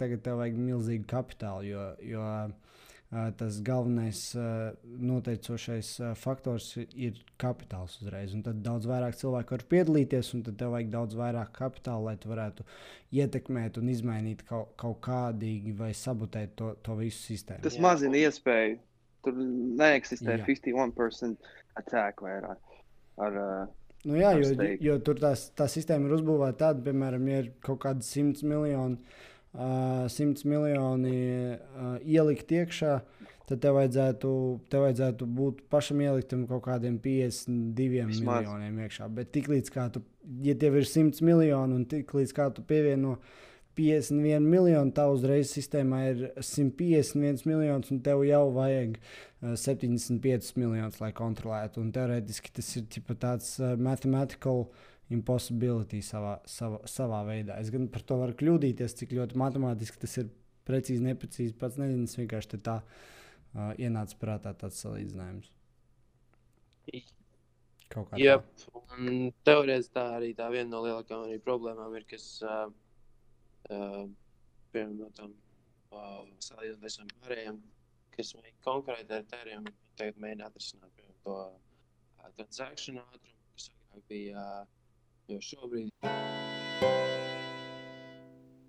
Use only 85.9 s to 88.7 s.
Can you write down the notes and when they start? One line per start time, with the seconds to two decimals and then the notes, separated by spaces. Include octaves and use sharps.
86.03 C#3 A3 E4 F#4 B4
86.82 C3 G3 C5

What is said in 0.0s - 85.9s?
tagad tev vajag milzīgu kapitālu, jo, jo uh, tas galvenais noteicošais faktors ir kapitāls uzreiz. Un tad daudz vairāk cilvēku var piedalīties, un tad tev vajag daudz vairāk kapitāla, lai tu varētu ietekmēt un izmainīt kaut, kaut kādīgi vai sabotēt to, to visu sistēmu. Tas mazina iespēju. Tur neeksistē Jā. 51% attack vairāk. Ar, uh, Nu jā, jo, jo tur tās, tā sistēma ir uzbūvēta tāda, piemēram, ja ir kaut kādi 100 miljoni, uh, 100 miljoni ielikt iekšā, tad tev vajadzētu, tev vajadzētu būt pašam ieliktam kaut kādiem 52 Vismaz. miljoniem iekšā. Bet tiklīdz kā tu, ja tev ir 100 miljoni un tiklīdz kā tu pievieno 51 miljoni, tā uzreiz sistēmā ir 151 miljonus, un tev jau vajag uh, 75 miljonus, lai kontrolētu. Un teorētiski tas ir tipa, tāds mathematical impossibility savā, savā, savā veidā. Es gan par to varu kļūdīties, cik ļoti matemātiski tas ir precīzi, neprecīzi. Pats nezinu, es vienkārši tā uh, ienāca prātā tāds salīdzinājums. Kaut kā Jā, un teorētiski tā arī tā viena no lielākajām problēmām ir, kas, uh, uh, piemēram, no tām uh, salīdzinot visiem pārējiem, kas konkrēti ar tēriem, mēģina atrisināt piemēram, to uh, transakciju ātrumu, kas agrāk bija, uh, jo šobrīd